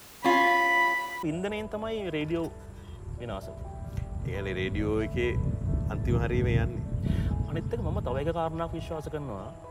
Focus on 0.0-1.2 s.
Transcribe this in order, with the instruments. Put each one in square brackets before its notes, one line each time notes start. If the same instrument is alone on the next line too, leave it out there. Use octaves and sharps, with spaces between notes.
[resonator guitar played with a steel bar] C#4 F4 [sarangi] B5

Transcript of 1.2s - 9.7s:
වින්දනයෙන් තමයි රේඩියෝ විනාස ඒන රේඩියෝ එක අන්තිම හරීම යන්නේ. අනිත්තක මම තවයික කාරණක් විශ්වාස කරනවා